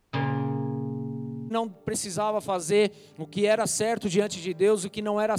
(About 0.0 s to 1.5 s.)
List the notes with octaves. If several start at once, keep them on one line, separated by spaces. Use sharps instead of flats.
A#2 C#3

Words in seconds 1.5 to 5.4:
não precisava fazer, o que era certo diante de Deus e o que não era